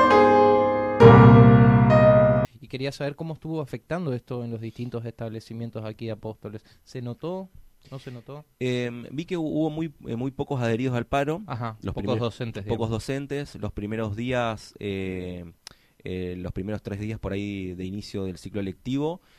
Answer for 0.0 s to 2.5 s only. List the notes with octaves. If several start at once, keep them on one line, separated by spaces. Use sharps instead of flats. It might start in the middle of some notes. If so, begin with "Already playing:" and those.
Already playing: G#2 C5 D5
G#4
C2 A#2 G3 A#4
D#5